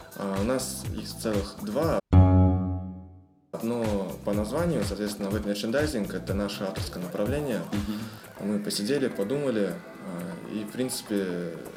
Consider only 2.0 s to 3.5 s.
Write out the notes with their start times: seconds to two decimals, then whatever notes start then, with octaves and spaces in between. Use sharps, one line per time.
2.13 F#2